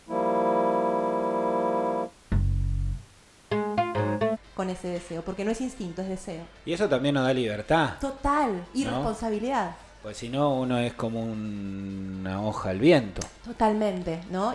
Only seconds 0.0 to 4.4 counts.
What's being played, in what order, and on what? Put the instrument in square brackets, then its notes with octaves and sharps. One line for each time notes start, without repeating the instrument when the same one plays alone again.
[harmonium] F3 G3 A#3 E4
[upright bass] F#1
[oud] G#3
F4
G#2 F#3
A3